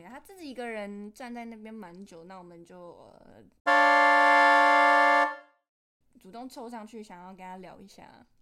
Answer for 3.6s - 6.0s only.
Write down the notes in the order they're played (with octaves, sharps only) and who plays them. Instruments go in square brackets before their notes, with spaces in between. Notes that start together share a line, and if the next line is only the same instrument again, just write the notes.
[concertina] D4 C#5 D5 F5 C6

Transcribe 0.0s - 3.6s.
对，她自己一个人站在那边蛮久，那我们就呃